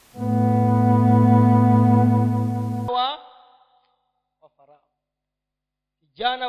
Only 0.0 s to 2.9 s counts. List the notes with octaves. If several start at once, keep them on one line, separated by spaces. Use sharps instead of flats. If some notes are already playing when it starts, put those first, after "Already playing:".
A2 B3